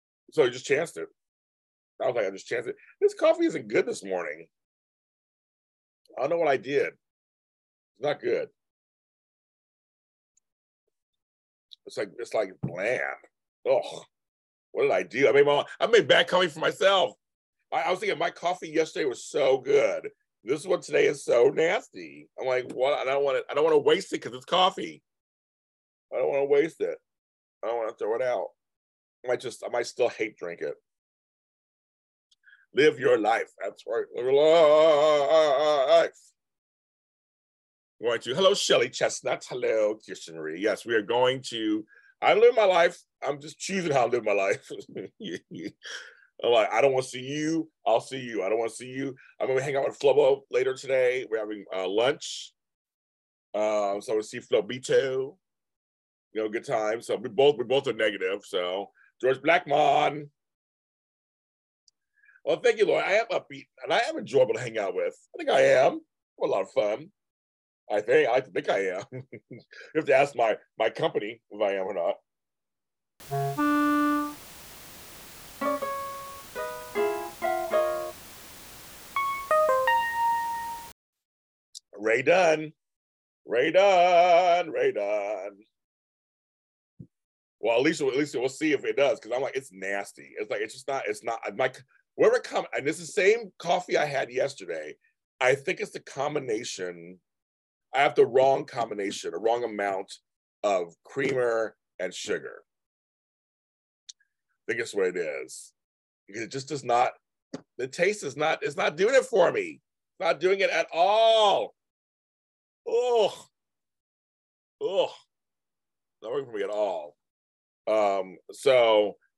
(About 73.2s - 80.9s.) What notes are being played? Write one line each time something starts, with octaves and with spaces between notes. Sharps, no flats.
C#3
D4
C#4 D5
C#5
B4 D#5
E4 F4 G#4
F4 E5 F#5
F4 A#4 C#5 D#5
C#6
D#5
C5
A#5